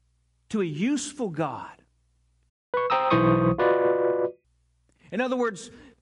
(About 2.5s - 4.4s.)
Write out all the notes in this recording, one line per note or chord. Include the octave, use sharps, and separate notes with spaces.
B4 C#6
C5 G5 A#5 D#6 E6
B1 E3 E4 C5 C#6 D#6
F4 F#4 B4 D5 D#5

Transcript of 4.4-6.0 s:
In other words,